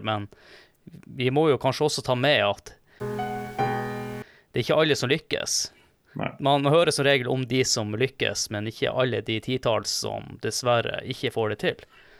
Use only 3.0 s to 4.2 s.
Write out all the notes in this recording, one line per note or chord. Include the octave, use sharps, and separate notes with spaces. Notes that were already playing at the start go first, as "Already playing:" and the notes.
Already playing: B2 G#3
F#5
B2 G#3 G5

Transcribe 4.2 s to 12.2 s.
det er ikke alle som lykkes. Nei. Man hører som regel om de som lykkes, men ikke alle de titalls som dessverre ikke får det til.